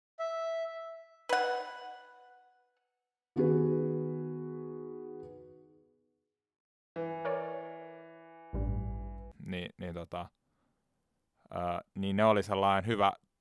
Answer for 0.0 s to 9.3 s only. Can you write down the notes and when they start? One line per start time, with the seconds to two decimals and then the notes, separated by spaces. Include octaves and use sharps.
0.19 E5
1.29 B4 F#5
3.36 D#3 B3 F#4 G#4 B4
6.96 E3
7.25 A#4 C#5 D5
8.53 A1 G2 G3